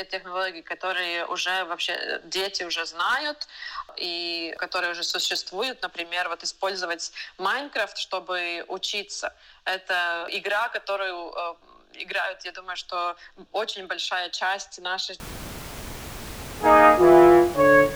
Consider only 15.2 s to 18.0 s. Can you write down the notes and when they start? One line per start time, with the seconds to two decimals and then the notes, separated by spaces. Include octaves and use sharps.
16.62 A#3 D#4 G#4
16.99 E2 E3 F4
17.56 D3 C#5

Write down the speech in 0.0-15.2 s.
технологии, которые уже вообще дети уже знают и которые уже существуют. Например, вот использовать Майнкрафт, чтобы учиться. Это игра, которую э, играют, я думаю, что очень большая часть наших